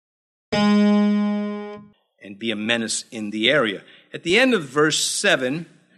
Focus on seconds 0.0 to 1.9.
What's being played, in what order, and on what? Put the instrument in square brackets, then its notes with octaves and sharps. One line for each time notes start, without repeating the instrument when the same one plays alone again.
[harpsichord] G#3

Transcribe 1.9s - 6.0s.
and be a menace in the area. At the end of verse 7,